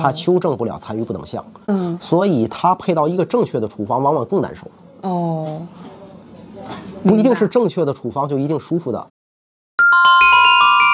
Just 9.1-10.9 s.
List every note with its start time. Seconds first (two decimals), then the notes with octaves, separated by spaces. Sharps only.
9.79 F6
9.92 C6
10.05 C6
10.21 D#7
10.33 B5
10.45 F7
10.61 D6
10.80 D7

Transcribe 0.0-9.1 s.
他修正不了残余不等项，嗯。所以他配到一个正确的处方往往更难受，哦。不一定是正确的处方就一定舒服的。